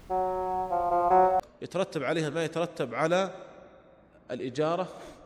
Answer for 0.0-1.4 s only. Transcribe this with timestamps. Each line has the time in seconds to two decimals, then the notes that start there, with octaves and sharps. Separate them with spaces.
0.10 F#3
0.71 F3
0.91 F3
1.11 F#3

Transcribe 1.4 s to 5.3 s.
ويترتب عليها ما يترتب على الإجارة